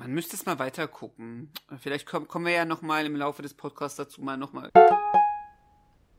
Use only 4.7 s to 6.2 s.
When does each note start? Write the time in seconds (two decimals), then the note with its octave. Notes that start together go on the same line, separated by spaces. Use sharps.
4.75 F#4 A4 F5
4.90 G#4 G#5
5.14 G#5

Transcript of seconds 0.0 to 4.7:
Man müsste es mal weiter gucken. Vielleicht kommen, kommen wir ja noch mal im Laufe des Podcasts dazu, mal noch mal